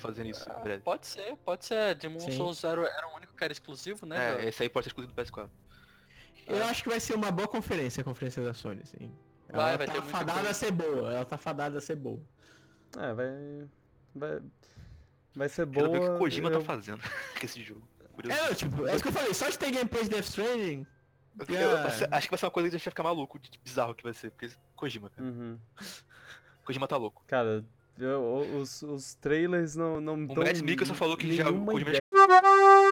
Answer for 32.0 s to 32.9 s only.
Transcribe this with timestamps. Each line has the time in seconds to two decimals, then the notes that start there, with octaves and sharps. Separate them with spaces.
32.15 G4
32.29 F#4
32.43 G4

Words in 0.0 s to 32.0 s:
fazendo isso em Ah, breve. pode ser, pode ser. Demon Sim. Souls era, era o único que era exclusivo, né? É, esse aí pode ser exclusivo do PS4. Eu acho que vai ser uma boa conferência, a conferência da Sony, assim. Vai, ela vai tá fadada coisa. a ser boa, ela tá fadada a ser boa. É, vai. Vai. Vai ser Quero boa. ver o que o Kojima eu- tá fazendo com esse jogo. Curioso. É, tipo, é isso que eu falei, só de ter gameplay de Death Stranding. Eu- eu- acho que vai ser uma coisa que a gente vai ficar maluco, de bizarro que vai ser, porque Kojima, cara. Uhum. Kojima tá louco. Cara, eu- os, os trailers não, não O Mads Mikkelsen falou que já o Kojima já